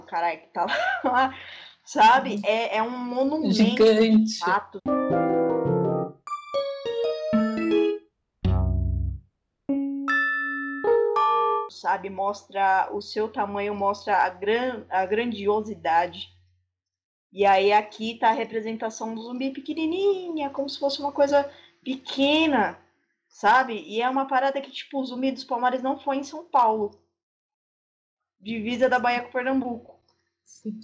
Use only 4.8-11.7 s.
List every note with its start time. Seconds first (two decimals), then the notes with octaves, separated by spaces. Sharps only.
4.86 C4 D#4 D5
5.10 E3 G4 B4 D5 F5
5.29 F#4 B4
5.50 A#4
5.65 C#3 F3 A4
5.84 G4 D#5
6.27 D6
6.54 C#5
6.86 A#4
7.04 D#5
7.33 A3
7.57 E4
7.71 G#4
8.44 C2 F#2
9.69 C#4
10.08 E6 A6
10.84 G#4 A#4
11.16 A5 D6